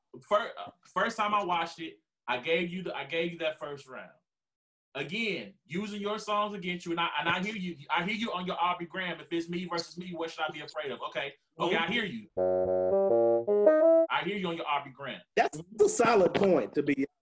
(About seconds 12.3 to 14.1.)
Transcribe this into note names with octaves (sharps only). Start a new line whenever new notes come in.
F#2
F#2
G3
A#2
G#3
D#4
E4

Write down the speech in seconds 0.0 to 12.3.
first, first time I watched it, I gave you the I gave you that first round. Again, using your songs against you, and I and I hear you. I hear you on your Aubrey Graham. If it's me versus me, what should I be afraid of? Okay, okay, I hear you.